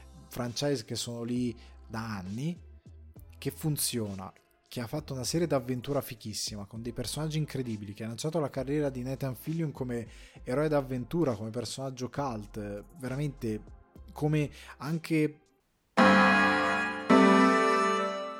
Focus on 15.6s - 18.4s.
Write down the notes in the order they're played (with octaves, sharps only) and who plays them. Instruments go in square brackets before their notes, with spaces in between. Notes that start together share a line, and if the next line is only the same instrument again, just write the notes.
[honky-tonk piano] D2 G2 C4 [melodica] G#5
[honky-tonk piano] G3 A3 B4 [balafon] C4 [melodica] D5 E6